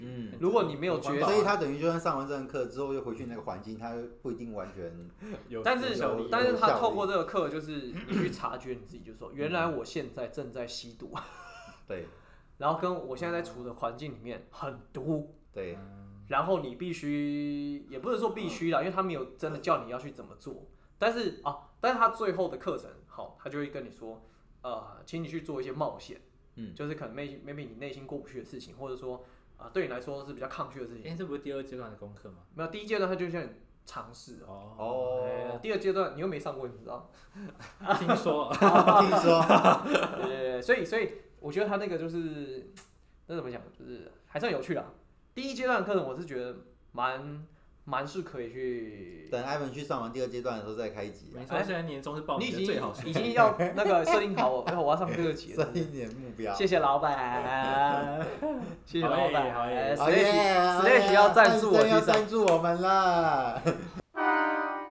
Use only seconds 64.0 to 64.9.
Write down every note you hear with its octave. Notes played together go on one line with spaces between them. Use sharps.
D4 D#4 F4 G4 F#5 B5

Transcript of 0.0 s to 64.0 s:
嗯如果你没有觉所以察，他等于就算上完这堂课之后，又回去那个环境，他不一定完全有但是有但是他透过这个课，就是你去察觉你自己，就说原来我现在正在吸毒。对然后跟我现在在处的环境里面很毒，对，然后你必须也不是说必须啦，因为他没有真的叫你要去怎么做，但是啊，但是他最后的课程好，他就会跟你说，呃，请你去做一些冒险，嗯，就是可能 maybe maybe 你内心过不去的事情，或者说 啊、对你来说是比较抗拒的事情，哎，这不是第二阶段的功课吗？没有第一阶段他就叫你尝试哦。哦，第二阶段你又没上过，你知道？听说听 说对，所以所以我觉得他那个就是那怎么讲，就是还算有趣啦。第一阶段的课程我是觉得蛮蛮是可以去，等艾文去上完第二阶段的时候再开一集啊，没错，现在年终是报名最好时已经要那个设定好，然后我要上第二节了设。定点目标。谢谢老板，谢谢老好耶板好耶好耶，Slash Slash 要赞助我要赞助我们啦！